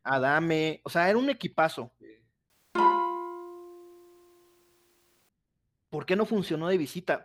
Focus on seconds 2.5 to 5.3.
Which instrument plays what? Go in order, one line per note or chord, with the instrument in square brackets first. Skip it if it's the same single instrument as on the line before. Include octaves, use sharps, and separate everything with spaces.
[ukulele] F4 B5